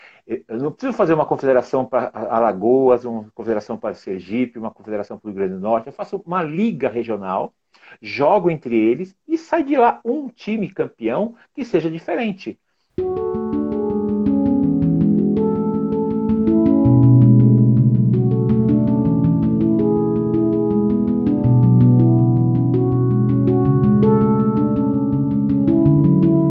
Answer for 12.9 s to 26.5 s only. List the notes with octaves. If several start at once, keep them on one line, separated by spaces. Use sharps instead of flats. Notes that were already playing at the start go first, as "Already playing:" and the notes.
F#4
A4
A3
D4
G#4
G#3
G#3
C#4
B3
E3
E3
G#3
F#4
A4
A3
C#4
A4
A3
A3
E4
C#4
B2
B2
G#3
A3
C#3
C#3
F#3
F#4
A4
A3
D4
C#4
E3
E3
A3
E4
G#4
B2
A3
E4
G#4
G#3
B3
B3
D4
B2
F#3
B3
E4
C#3
E3
C#4
F#4
B2
G#3
C#4
F#4
C#3
G#3
A4
A3
A3
D4
C#4
C#3
C#3
G#3
C#4
E4
D3
F#3
E4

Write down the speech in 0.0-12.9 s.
Eu não preciso fazer uma confederação para Alagoas, uma confederação para Sergipe, uma confederação para o Rio Grande do Norte. Eu faço uma liga regional jogo entre eles e sai de lá um time campeão que seja diferente.